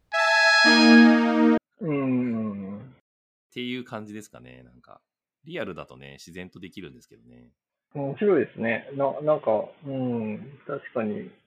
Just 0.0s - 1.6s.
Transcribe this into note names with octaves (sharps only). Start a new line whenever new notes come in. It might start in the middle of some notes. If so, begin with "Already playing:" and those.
E5 G#5 A5
A#3 D#4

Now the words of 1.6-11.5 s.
うん。っていう感じですかね、なんか。リアルだとね、自然とできるんですけどね。面白いですね。な、なんか、うん、確かに、